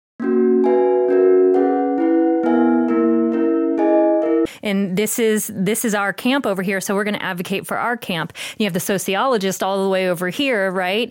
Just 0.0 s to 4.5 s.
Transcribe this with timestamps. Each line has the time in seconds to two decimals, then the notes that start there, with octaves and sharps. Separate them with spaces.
0.20 A#3 C#4 F#4
0.64 F#4 B4 E5 G#5
1.09 C#4 F#4 A#4 E5
1.54 C#4 G#4 B4 F#5
1.98 E4 B4 F#5
2.43 B3 E4 A#4 E5 G#5
2.88 A#3 E4 A#4 E5
3.32 C#4 E4 A#4 E5
3.78 E4 G#4 D#5 G#5
4.22 E4 A#4 E5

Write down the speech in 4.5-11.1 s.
And this is this is our camp over here. So we're going to advocate for our camp. You have the sociologist all the way over here, right?